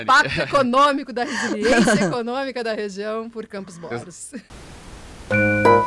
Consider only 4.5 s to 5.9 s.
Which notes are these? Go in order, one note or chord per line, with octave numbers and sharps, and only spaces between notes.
G#2 C5 F#6 D7
A#2 B5